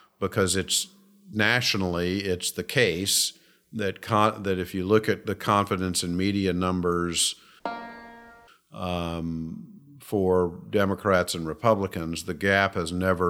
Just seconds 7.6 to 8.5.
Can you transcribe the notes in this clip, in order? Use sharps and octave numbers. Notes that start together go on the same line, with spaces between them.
A#3